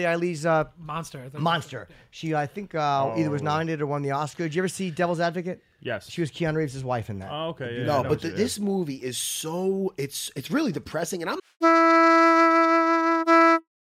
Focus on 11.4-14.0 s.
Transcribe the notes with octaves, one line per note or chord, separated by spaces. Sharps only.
E4
E4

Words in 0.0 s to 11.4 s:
The Eileen's uh, Monster. Monster. She, I think, uh, either was nominated or won the Oscar. Did you ever see Devil's Advocate? Yes. She was Keanu Reeves' wife in that. Oh, okay. Yeah, No, but she the, this movie is so it's it's really depressing, and I'm